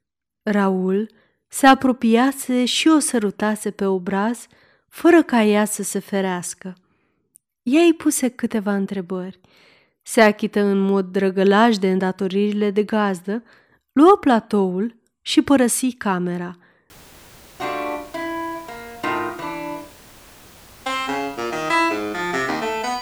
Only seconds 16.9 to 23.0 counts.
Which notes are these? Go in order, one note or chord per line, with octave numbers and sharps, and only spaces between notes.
G3 A3 D4 F4 F#4
E4
A#3
A2 A3 D#4 F4 A#4
E3 D4
C4
C#3
A#2
D#3
E4
G#2
F3
C3
D#2
A3
B3